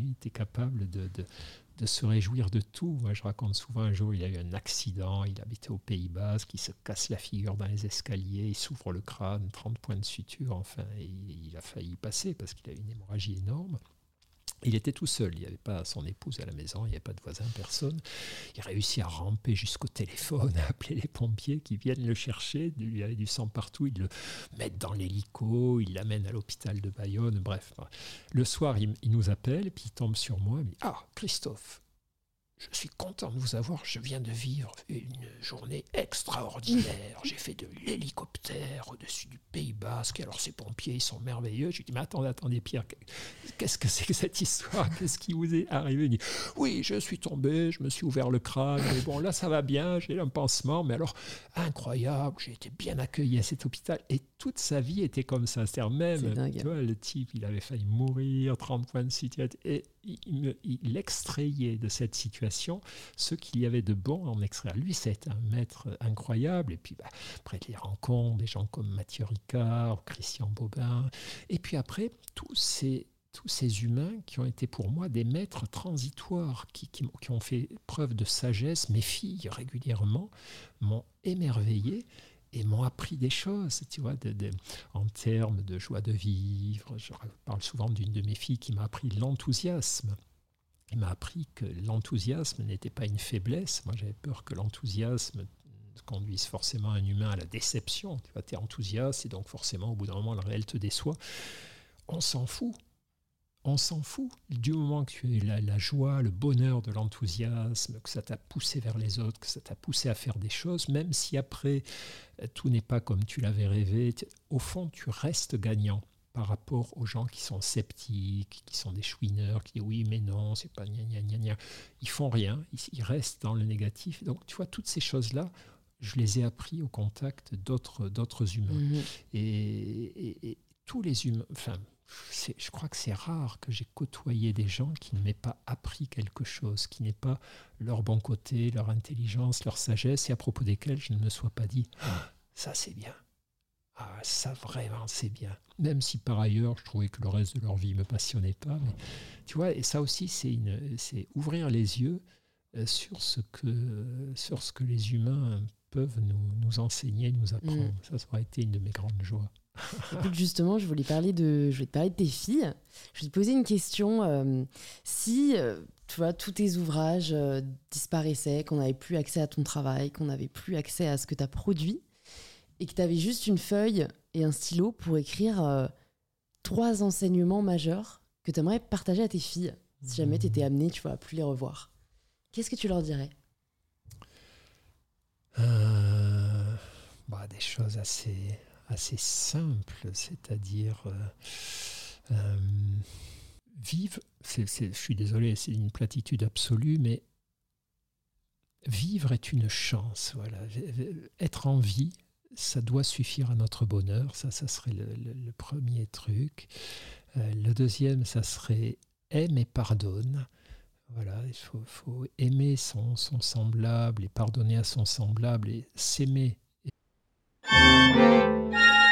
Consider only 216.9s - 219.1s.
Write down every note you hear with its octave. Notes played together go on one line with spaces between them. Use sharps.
D#2 C3 A5 C#6 G6 A6
A#3 G4 A4 B4 C5
A3
G#5 F6 A#6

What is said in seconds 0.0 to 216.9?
Il était capable de, se réjouir de tout. Moi, je raconte souvent un jour, il a eu un accident, il habitait aux Pays-Bas, qui se casse la figure dans les escaliers, il s'ouvre le crâne, 30 points de suture, enfin, il a failli passer parce qu'il a eu une hémorragie énorme. Il était tout seul, il n'y avait pas son épouse à la maison, il n'y avait pas de voisin, personne. Il réussit à ramper jusqu'au téléphone, à appeler les pompiers qui viennent le chercher. Il y avait du sang partout, ils le mettent dans l'hélico, ils l'amènent à l'hôpital de Bayonne, bref. Le soir, il, nous appelle, puis il tombe sur moi, il dit Ah, Christophe, je suis content de vous avoir. Je viens de vivre une journée extraordinaire. J'ai fait de l'hélicoptère au-dessus du Pays Basque. Alors ces pompiers, ils sont merveilleux. Je lui dis, mais attendez, attendez, Pierre, qu'est-ce que c'est que cette histoire? Qu'est-ce qui vous est arrivé? Il dit, oui, je suis tombé, je me suis ouvert le crâne. Mais bon, là, ça va bien, j'ai un pansement. Mais alors, incroyable, j'ai été bien accueilli à cet hôpital. Toute sa vie était comme ça. C'est-à-dire même, tu vois, le type, il avait failli mourir, 30 points de situation. Et il, il, extrayait de cette situation ce qu'il y avait de bon en extraire. Lui, c'est un maître incroyable. Et puis, bah, après, les rencontres, des gens comme Mathieu Ricard, Christian Bobin. Et puis après, tous ces, tous ces humains qui ont été pour moi des maîtres transitoires, qui, qui, qui ont fait preuve de sagesse. Mes filles, régulièrement, m'ont émerveillé et m'ont appris des choses, tu vois, en termes de joie de vivre. Je parle souvent d'une de mes filles qui m'a appris l'enthousiasme. Il m'a appris que l'enthousiasme n'était pas une faiblesse. Moi, j'avais peur que l'enthousiasme conduise forcément un humain à la déception. Tu vois, es enthousiaste et donc forcément, au bout d'un moment, le réel te déçoit. On s'en fout on s'en fout. Du moment que tu as la, joie, le bonheur de l'enthousiasme, que ça t'a poussé vers les autres, que ça t'a poussé à faire des choses, même si après euh, tout n'est pas comme tu l'avais rêvé, au fond tu restes gagnant par rapport aux gens qui sont sceptiques, qui sont des chouineurs, qui disent oui mais non, c'est pas gna gna gna gna. Ils font rien, ils, restent dans le négatif. Donc tu vois, toutes ces choses-là, je les ai appris au contact d'autres, d'autres humains. Mmh et, et, tous les humains, enfin je crois que c'est rare que j'ai côtoyé des gens qui ne m'aient pas appris quelque chose, qui n'aient pas leur bon côté, leur intelligence, leur sagesse, et à propos desquels je ne me sois pas dit ah, ça c'est bien. Ah, ça vraiment c'est bien. Même si par ailleurs je trouvais que le reste de leur vie ne me passionnait pas. Mais, tu vois, et ça aussi c'est ouvrir les yeux euh, sur ce, que, sur ce que les humains peuvent nous, nous enseigner, nous apprendre. Mm. Ça, ça aurait été une de mes grandes joies. Écoute, justement, je voulais, parler de, je voulais te parler de tes filles. Je vais te poser une question. Euh, si, euh, tu vois, tous tes ouvrages euh, disparaissaient, qu'on n'avait plus accès à ton travail, qu'on n'avait plus accès à ce que tu as produit, et que tu avais juste une feuille et un stylo pour écrire trois enseignements majeurs que tu aimerais partager à tes filles, si jamais tu étais amené, tu vois, à plus les revoir, qu'est-ce que tu leur dirais? Bah, Des choses assez assez simple, c'est-à-dire euh, euh, vivre, je suis désolé, c'est une platitude absolue, mais vivre est une chance. Voilà. Être en vie, ça doit suffire à notre bonheur. Ça, ça serait le, premier truc. Euh, le deuxième, ça serait aime et pardonne. Voilà, il faut, aimer son, son, semblable et pardonner à son semblable et s'aimer et